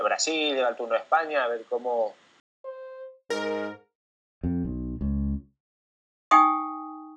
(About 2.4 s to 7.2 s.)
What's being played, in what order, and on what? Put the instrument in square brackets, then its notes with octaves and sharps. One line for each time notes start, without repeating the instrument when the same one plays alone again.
[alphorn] C5
[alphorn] G#2 [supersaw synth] A#4
[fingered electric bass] F2
B1
C#2
[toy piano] D#4 G5 G#5 C#6 D#6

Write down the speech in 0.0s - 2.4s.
Brasil, llega el turno de España, a ver cómo,